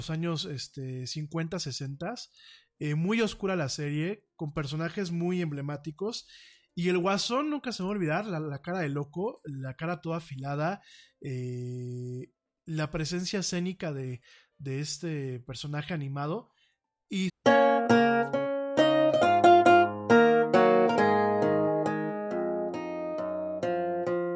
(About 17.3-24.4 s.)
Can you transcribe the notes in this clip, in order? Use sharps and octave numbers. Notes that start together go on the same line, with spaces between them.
A#3 C#4 C#5
C#3 A#3 A#4
C#4
C#3 D#4 D#5
D#5
G#2 F4 F5
F4 F5
G#2 F4 F5
D#3 A#3 A#4
F#3 A#3 F#4
A#4
G#2 G#3 G#4
D#3
G#3
F2
D#4
F#2
F3
F3